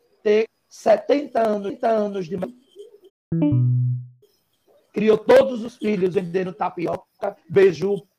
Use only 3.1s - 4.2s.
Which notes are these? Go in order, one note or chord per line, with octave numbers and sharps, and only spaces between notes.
E3
D4
B2